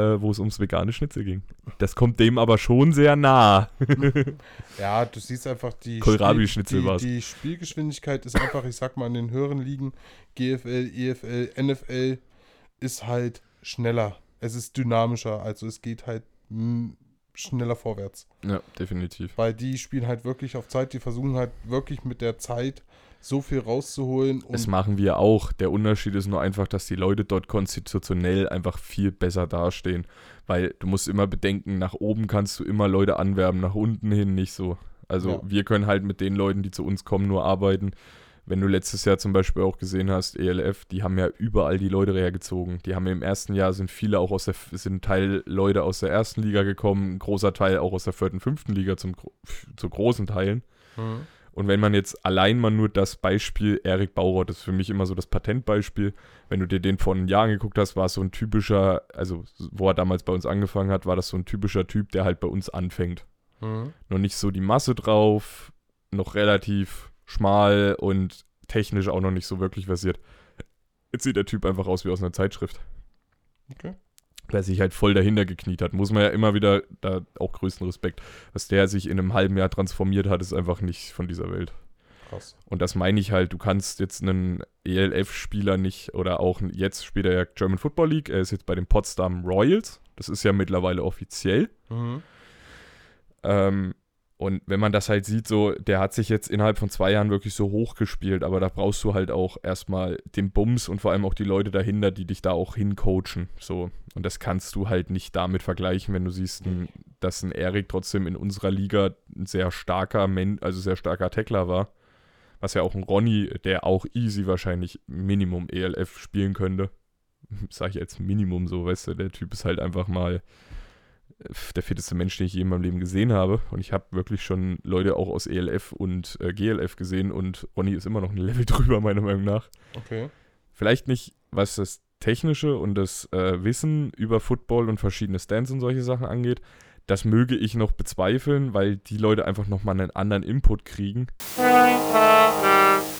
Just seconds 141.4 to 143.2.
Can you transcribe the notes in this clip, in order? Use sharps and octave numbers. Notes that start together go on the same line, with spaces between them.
G#2 D#3 B3
A3
G3